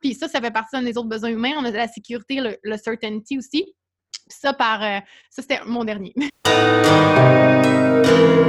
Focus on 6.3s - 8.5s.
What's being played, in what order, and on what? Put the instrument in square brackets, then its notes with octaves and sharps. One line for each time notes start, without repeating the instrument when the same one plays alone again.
[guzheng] A2 B3 A#5 [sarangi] D#4
[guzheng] G#2 D#3 G3
[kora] C3
[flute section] A#4 [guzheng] E5
[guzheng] C#3 E3 G#3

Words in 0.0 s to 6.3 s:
Puis ça, ça fait partie des autres besoins humains. On a de la sécurité, le, certainty aussi. Puis ça, par. Euh, ça, c'était mon dernier.